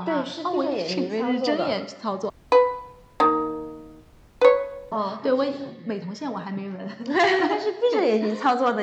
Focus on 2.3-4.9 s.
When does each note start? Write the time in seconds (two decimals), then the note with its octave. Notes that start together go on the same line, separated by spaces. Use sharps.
2.52 B4
3.20 D#3 A#3
4.41 B4 C#5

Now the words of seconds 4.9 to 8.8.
哦对我美瞳线我还没纹。它是闭着眼睛操作的。